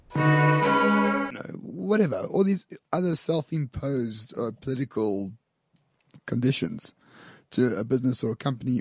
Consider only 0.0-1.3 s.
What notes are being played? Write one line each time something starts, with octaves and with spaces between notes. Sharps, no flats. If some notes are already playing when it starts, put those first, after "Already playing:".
D3 D#4 F#4 B4
G#3 C#4